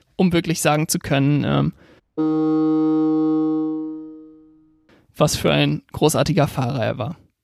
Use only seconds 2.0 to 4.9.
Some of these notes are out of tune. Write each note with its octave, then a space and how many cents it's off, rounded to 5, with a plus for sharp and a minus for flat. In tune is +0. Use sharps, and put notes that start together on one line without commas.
D#3 +10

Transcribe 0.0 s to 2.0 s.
um wirklich sagen zu können, ähm,